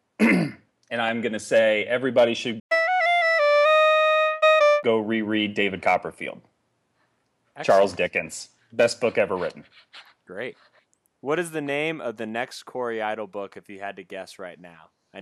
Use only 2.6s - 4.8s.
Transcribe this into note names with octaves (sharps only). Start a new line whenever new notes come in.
E5
F#5
E5
F5
E5
D5
D#5
D#5
D5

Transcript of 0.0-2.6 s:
and I'm going to say everybody should